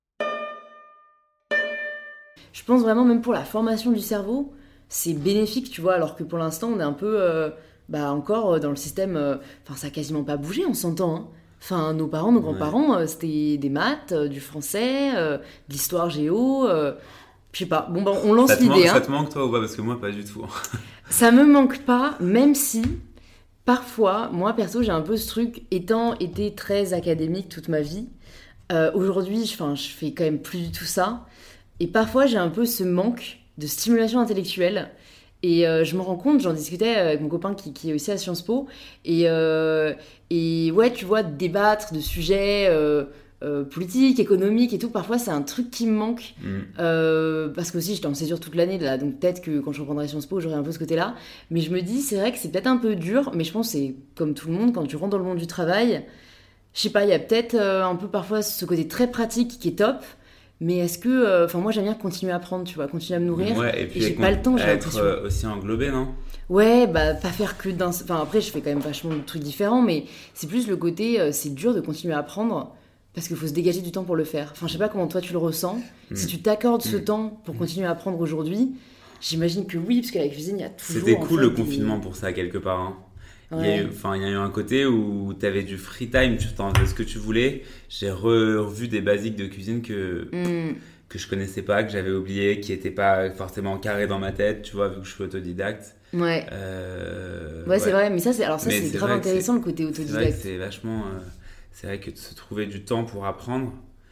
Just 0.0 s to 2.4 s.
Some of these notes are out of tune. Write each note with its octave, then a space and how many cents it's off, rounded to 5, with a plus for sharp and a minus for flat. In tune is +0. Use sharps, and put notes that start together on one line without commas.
D5 +45
D5 +25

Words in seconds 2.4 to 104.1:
je pense vraiment, même pour la formation du cerveau, c'est bénéfique, tu vois, alors que pour l'instant, on est un peu, euh, bah encore euh, dans le système, euh, enfin ça a quasiment pas bougé, on s'entend, hein. Enfin, nos parents, nos grands-parents, euh, c'était des maths, du français, de l'histoire géo. je sais pas. Bon, ben, on lance Ça l'idée. hein. ça te manque toi ou pas? Parce que moi, pas du tout. Ça me manque pas, même si parfois, moi perso, j'ai un peu ce truc, étant été très académique toute ma vie. euh, Aujourd'hui, je, je fais quand même plus du tout ça. Et parfois, j'ai un peu ce manque de stimulation intellectuelle. Et euh, je me rends compte, j'en discutais avec mon copain qui, qui est aussi à Sciences Po. Et, euh, et ouais, tu vois, débattre de sujets euh, euh, politiques, économiques et tout, parfois c'est un truc qui me manque. Mm. Euh, parce que aussi j'étais en césure toute l'année là, donc peut-être que quand je reprendrai Sciences Po, j'aurai un peu ce côté-là. Mais je me dis, c'est vrai que c'est peut-être un peu dur, mais je pense que c'est comme tout le monde, quand tu rentres dans le monde du travail, je sais pas, il y a peut-être euh, un peu parfois ce côté très pratique qui est top. Mais est-ce que, euh, enfin moi j'aime bien continuer à apprendre, tu vois, continuer à me nourrir. Ouais, et puis j'ai pas le temps, j'ai être euh, aussi englobé, non? Ouais, bah pas faire que d'un. Enfin après, je fais quand même vachement de trucs différents, mais c'est plus le côté, euh, c'est dur de continuer à apprendre parce qu'il faut se dégager du temps pour le faire. Enfin, je sais pas comment toi tu le ressens. Si Mm. tu t'accordes ce Mm. temps pour continuer à apprendre aujourd'hui, j'imagine que oui, parce que la cuisine, il y a toujours. C'était en cool fait, le des- confinement pour ça, quelque part. hein. Il, y a Ouais. eu, enfin, il y a eu un côté où tu avais du free time, tu t'en faisais ce que tu voulais. J'ai re- revu des basiques de cuisine que, Mm. que je connaissais pas, que j'avais oublié, qui n'étaient pas forcément carrés dans ma tête, tu vois, vu que je suis autodidacte. Ouais. Euh, Ouais, c'est vrai, mais ça, c'est alors ça, c'est grave intéressant le côté autodidacte. c'est vachement. euh, c'est vrai que de se trouver du temps pour apprendre,